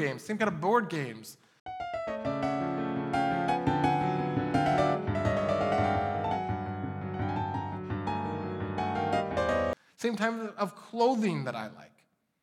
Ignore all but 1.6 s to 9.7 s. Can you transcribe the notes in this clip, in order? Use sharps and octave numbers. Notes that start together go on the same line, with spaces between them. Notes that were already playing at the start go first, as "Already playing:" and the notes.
F#5
F5
E5
A3 C#5 D#5
C#3 D5 E5
C#4 E5 F#5
F3
A3
C#3
C#4 F5 G5
F3
B3 F#5 G#5
D3 G5 A5
D3 F#5 G#5
F#3
B3
D3
D3 F5 G5
E5 F#5
F#3
D5 E5
G#3
G2
E5
G2 C#5 D#5
C#5 D#5
D#3
D5 E5
G#3 D#5 F5
E5 F#5
G2
F5 G5
G2
D#3
A5
F#3 F#5 G#5
G2
G2
D3
F#3
F#5
G2 G5
G#5
G2 G5 A5
D3 G#5 A#5
F#3
G2
A3 G#5 A#5
D#3
F#3
G2
A3 F#5 G#5
D#3 F5 G5
G3 D#5 F5
E2
C5 D5
B3 C#5 D#5